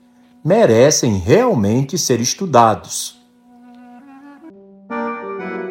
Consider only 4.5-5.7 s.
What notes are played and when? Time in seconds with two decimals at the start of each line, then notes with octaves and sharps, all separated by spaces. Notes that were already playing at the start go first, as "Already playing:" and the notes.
Already playing: G3
4.90 A#3 D4 A#4 D5 G5
5.22 G3
5.39 F#3 A#3 E4 B4 F#5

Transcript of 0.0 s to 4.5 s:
merecem realmente ser estudados.